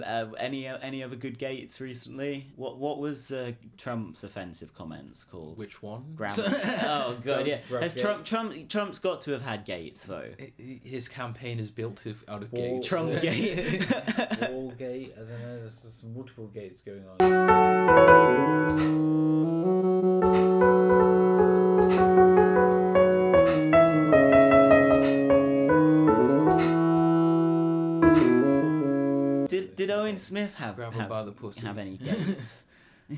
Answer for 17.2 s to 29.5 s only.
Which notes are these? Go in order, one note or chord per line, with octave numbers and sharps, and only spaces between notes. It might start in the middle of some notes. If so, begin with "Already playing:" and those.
Already playing: F#3 F#4
A4
E3 B4
C#5
E3 B4
B2
C#3
D#3
D#3
E3
F#3
F#3
F#3
F#3 A4
B4
B4
A4
G#4
G#4
F#4
F#4
G#4
B4
C#5
E3 C#5
D#3
E3 E5
D#3
D#3
C#3 D#5
E5
E5
D#5
D#5
C#5
D#3 B4
A2 A4
B2
C#3
D#3
E3 F#4
D#3 E4
B2
C#3
D#3
C#3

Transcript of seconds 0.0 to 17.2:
Uh, any uh, any other good gates recently? What What was uh, Trump's offensive comments called? Which one? Gram- oh god, yeah. Gram- Has Trump Trump Trump's got to have had gates though. I- I- His campaign is built to, out of Wall- gates. Trump gate. Wall gate. I don't know. There's, there's multiple gates going on.